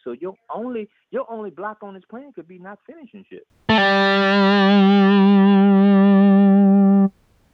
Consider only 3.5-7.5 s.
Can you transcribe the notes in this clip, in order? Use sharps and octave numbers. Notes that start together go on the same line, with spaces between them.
A3
G3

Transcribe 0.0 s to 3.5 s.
So your only your only block on this plan could be not finishing shit.